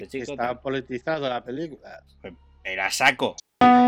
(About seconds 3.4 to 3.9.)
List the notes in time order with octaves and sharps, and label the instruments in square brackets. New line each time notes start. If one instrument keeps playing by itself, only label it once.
[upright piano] B3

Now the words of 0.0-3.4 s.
este chico, está politizado la película. Pero a saco.